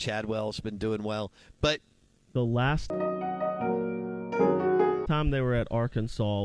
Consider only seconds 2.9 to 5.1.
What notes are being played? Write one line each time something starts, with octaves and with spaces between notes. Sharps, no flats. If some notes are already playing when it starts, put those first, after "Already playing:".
Already playing: F#2 D#3 F#3 D#5
D#5
F#5
D#5
A#2 F#3 A#4
A#4
F#2 D#3 F#3 G#4
F#4
G#4